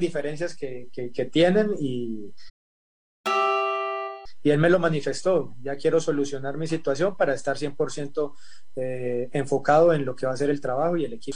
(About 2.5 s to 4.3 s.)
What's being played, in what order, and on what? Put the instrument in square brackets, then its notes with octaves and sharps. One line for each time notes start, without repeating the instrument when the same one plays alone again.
[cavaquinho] G4 E5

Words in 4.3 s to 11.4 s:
él me lo manifestó, ya quiero solucionar mi situación para estar 100% eh, enfocado en lo que va a ser el trabajo y el equipo.